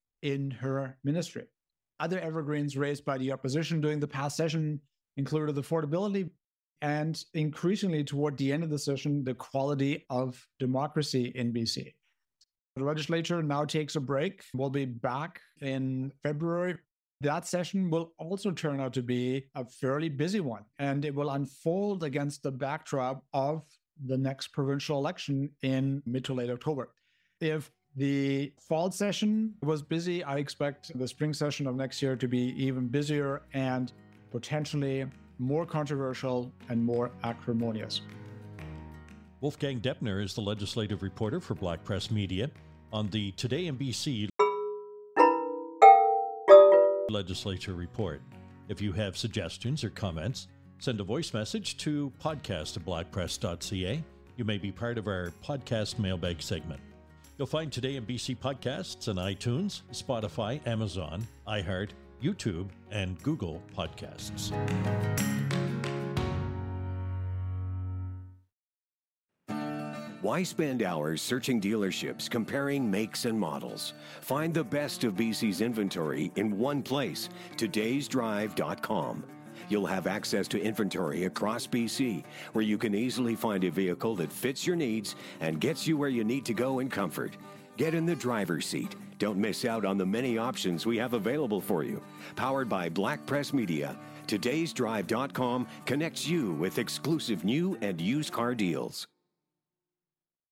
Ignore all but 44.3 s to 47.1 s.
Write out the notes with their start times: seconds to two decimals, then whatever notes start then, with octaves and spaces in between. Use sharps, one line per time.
44.39 G#4 B5 E6
45.17 D4 E4 A#4 B4 A#5 B5
45.82 A4 A#4 F5 G5 E6
46.48 F4 G4 D5 A5 D#6 E6
46.72 F4 B4